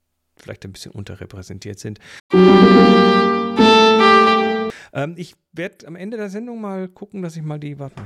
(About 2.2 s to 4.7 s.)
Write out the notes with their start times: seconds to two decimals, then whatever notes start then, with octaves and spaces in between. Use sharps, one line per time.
2.33 F#3 G4
2.48 G3
2.61 A#3
2.75 A#3
3.58 A3 A4
4.00 G4